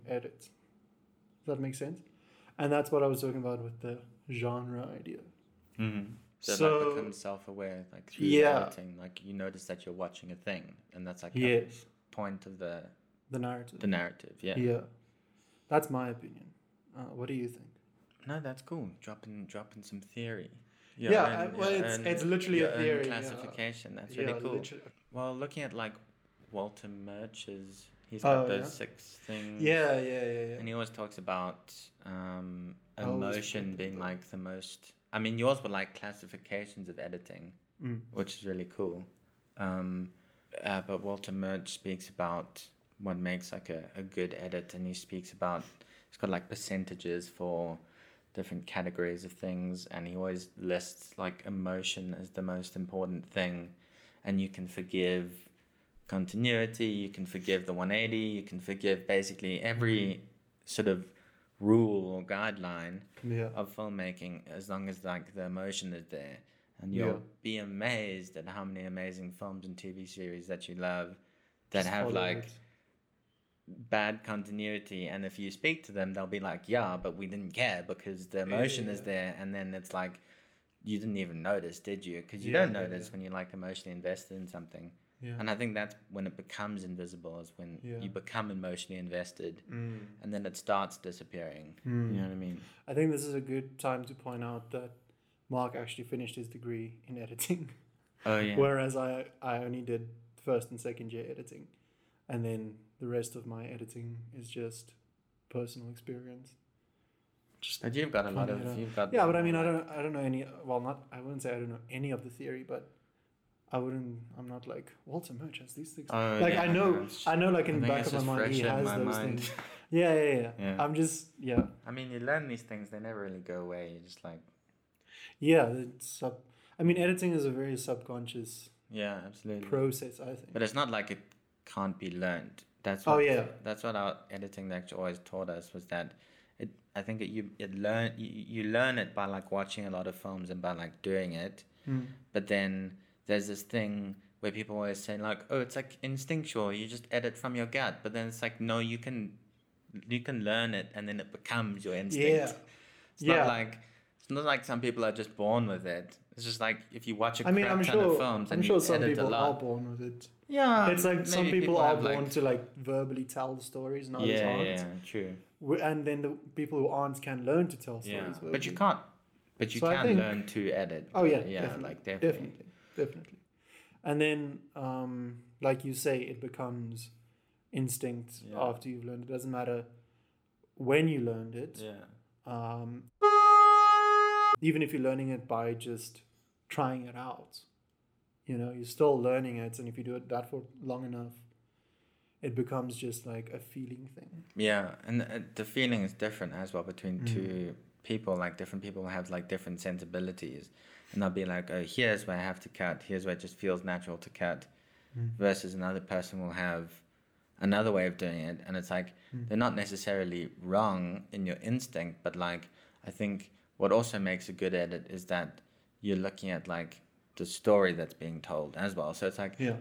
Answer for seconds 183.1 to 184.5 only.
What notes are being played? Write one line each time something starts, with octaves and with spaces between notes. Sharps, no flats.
G#4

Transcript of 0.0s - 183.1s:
edit. Does that make sense? And that's what I was talking about with the genre idea. Mhm. So, So- that becomes self-aware, like through Yeah. editing. Like you notice that you're watching a thing, and that's like Yes. the point of the The narrative. the narrative. Yeah. yeah. That's my opinion. Uh, what do you think? No, that's cool. Dropping dropping some theory. Yeah, well, it's- it's literally a theory, yeah. classification. That's Yeah, really cool. literally- Well, looking at like Walter Murch's, he's got those yeah? six things. Yeah, yeah, yeah, yeah. And he always talks about um, emotion being like the most. I mean, yours were like classifications of editing, Mm. which is really cool. Um, uh, but Walter Murch speaks about what makes like a, a good edit, and he speaks about it's got like percentages for different categories of things, and he always lists like emotion as the most important thing, and you can forgive continuity, you can forgive the 180, you can forgive basically every sort of rule or guideline Yeah. of filmmaking as long as like the emotion is there and you'll Yeah. be amazed at how many amazing films and tv series that you love that have like it. Bad continuity and if you speak to them they'll be like yeah but we didn't care because the emotion is Yeah. there and then it's like you didn't even notice did you because you Yeah, don't yeah, notice yeah. when you're like emotionally invested in something Yeah. and i think that's when it becomes invisible is when Yeah. you become emotionally invested Mm. and then it starts disappearing Mm. you know what i mean I think this is a good time to point out that Mark actually finished his degree in editing, oh yeah whereas I, I only did first and second year editing. And then the rest of my editing is just personal experience. Just But you've got a lot of you've got yeah, but I mean, I don't, I don't know any. Well, not I wouldn't say I don't know any of the theory, but I wouldn't. I'm not like Walter Murch has these things. Oh, like yeah, I know, I know, like in the back of my mind, he has those mind. things. Yeah, yeah, yeah, Yeah. I'm just yeah, I mean, you learn these things; they never really go away. You just like, yeah. It's sub. I mean, editing is a very subconscious yeah, absolutely. process. I think. But it's not like it can't be learned. That's Oh, what, yeah. That's what our editing lecture always taught us was that it. I think it, you it learn you, you learn it by like watching a lot of films and by like doing it. Mm. But then there's this thing where people always say like, oh, it's like instinctual. You just edit from your gut. But then it's like, no, you can you can learn it and then it becomes your instinct. Yeah. It's Yeah. not like it's not like some people are just born with it. It's just like if you watch a I mean, crap I'm ton sure. of films I'm and sure you some people lot. are born with it. Yeah, it's like some maybe people, are born like- to like verbally tell the stories, and others yeah, aren't. yeah, true. And then the people who aren't can learn to tell stories. Yeah, verbally. but you can't. But you So can think- learn to edit. Oh yeah, yeah, definitely, like definitely. definitely, definitely. And then, um, like you say, it becomes instinct Yeah. after you've learned. It doesn't matter when you learned it. Yeah, Um,